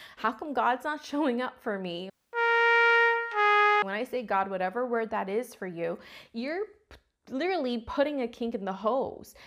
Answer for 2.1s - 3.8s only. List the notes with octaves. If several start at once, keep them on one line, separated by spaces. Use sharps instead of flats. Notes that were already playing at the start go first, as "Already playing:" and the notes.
A#4
G#4